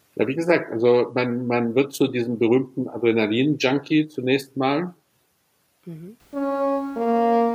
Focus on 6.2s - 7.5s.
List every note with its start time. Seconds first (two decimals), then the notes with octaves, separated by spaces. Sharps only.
6.34 C#4
6.96 A#3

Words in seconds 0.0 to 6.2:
Ja, wie gesagt, also man, man wird zu diesem berühmten Adrenalin-Junkie zunächst mal mhm.